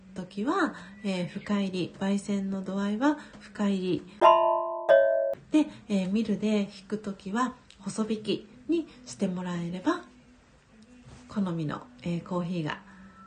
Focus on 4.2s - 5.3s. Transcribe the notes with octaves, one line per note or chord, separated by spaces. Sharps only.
F4 D#5 E5 A5 B5 C6
C#5 D#5 E5